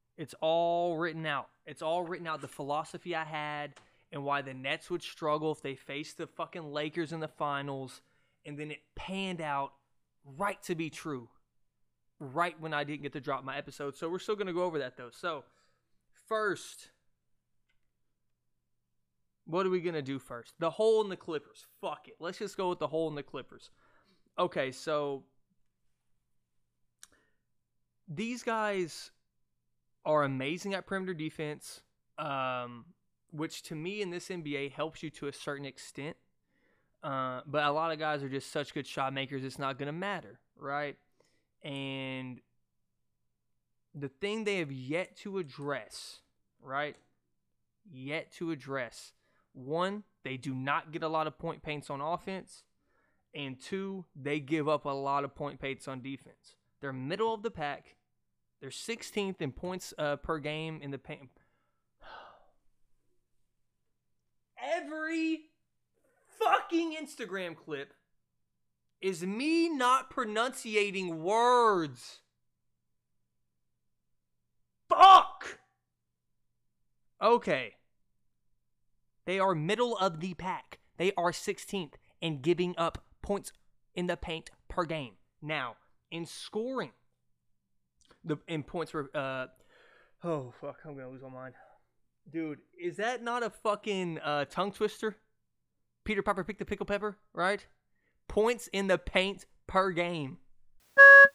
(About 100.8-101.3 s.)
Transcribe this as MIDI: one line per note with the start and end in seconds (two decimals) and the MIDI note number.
100.98 101.24 73